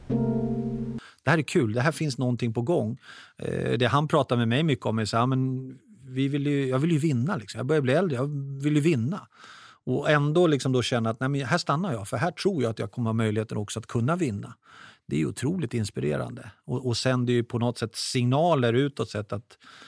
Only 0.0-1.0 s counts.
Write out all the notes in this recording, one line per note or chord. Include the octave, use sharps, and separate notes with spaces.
C3 A3 A#3 A#4